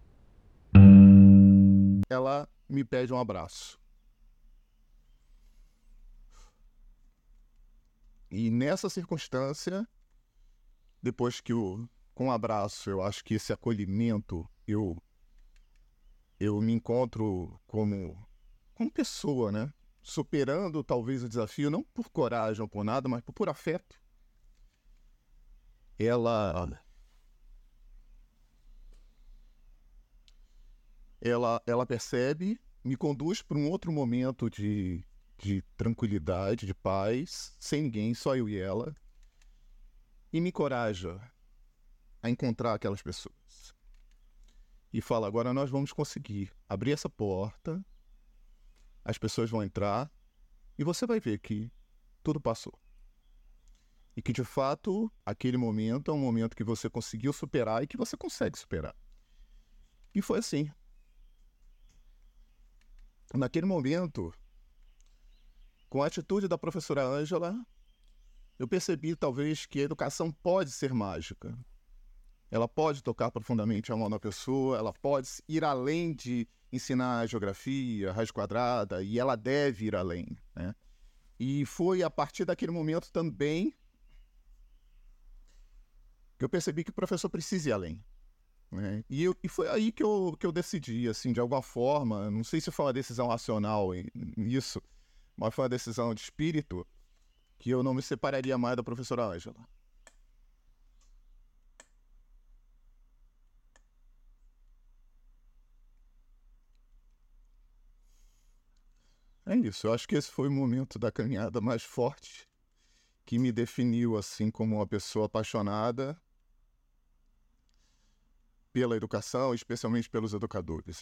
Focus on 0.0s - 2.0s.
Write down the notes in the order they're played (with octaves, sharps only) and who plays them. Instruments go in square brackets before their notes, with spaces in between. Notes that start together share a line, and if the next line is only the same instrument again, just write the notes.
[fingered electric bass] G2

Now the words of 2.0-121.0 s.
ela me pede um abraço. E nessa circunstância, depois que o com um abraço, eu acho que esse acolhimento, eu eu me encontro como como pessoa, né? Superando talvez o desafio não por coragem ou por nada, mas por, por afeto. Ela ela, ela percebe, me conduz para um outro momento de, de tranquilidade, de paz, sem ninguém, só eu e ela, e me encoraja a encontrar aquelas pessoas. E fala: agora nós vamos conseguir abrir essa porta, as pessoas vão entrar, e você vai ver que tudo passou. E que de fato aquele momento é um momento que você conseguiu superar e que você consegue superar. E foi assim. Naquele momento, com a atitude da professora Ângela, eu percebi talvez que a educação pode ser mágica. Ela pode tocar profundamente a mão da pessoa, ela pode ir além de ensinar geografia, raiz quadrada, e ela deve ir além. Né? E foi a partir daquele momento também que eu percebi que o professor precisa ir além. Né? E, eu, e foi aí que eu, que eu decidi, assim, de alguma forma, não sei se foi uma decisão racional nisso, mas foi uma decisão de espírito, que eu não me separaria mais da professora Ângela. É isso, eu acho que esse foi o momento da caminhada mais forte que me definiu assim como uma pessoa apaixonada pela educação, especialmente pelos educadores.